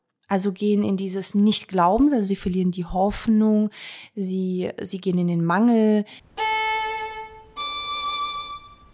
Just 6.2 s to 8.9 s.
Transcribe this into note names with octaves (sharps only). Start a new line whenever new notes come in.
A4
D6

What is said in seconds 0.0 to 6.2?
also gehen in dieses Nicht-Glaubens, also sie verlieren die Hoffnung, sie, sie gehen in den Mangel,